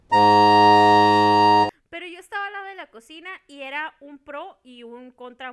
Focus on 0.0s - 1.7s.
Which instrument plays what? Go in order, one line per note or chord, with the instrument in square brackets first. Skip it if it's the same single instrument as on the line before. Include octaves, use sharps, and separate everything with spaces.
[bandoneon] G#2 A#5